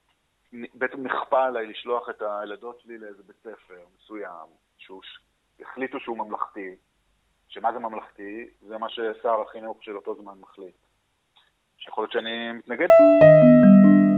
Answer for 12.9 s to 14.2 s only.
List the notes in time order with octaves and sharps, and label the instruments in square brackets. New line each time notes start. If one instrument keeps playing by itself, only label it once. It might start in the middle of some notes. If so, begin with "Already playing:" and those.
Already playing: [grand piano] E5
[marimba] D4
[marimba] D#3 [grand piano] D#5
[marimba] B3
G3
D4